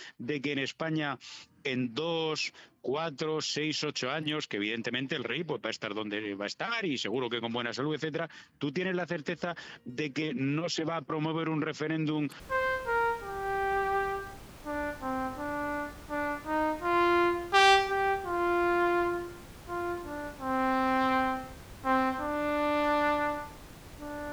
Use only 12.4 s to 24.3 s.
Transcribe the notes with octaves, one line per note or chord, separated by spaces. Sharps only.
C5
A#4
G4
D4
C4
D4
D4
D#4
F4
G4
G4
F4
F4
D4
C4
C4
D4
D4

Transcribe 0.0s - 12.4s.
de que en España en dos, cuatro, seis, ocho años, que evidentemente el rey pues, va a estar donde va a estar y seguro que con buena salud, etcétera, tú tienes la certeza de que no se va a promover un referéndum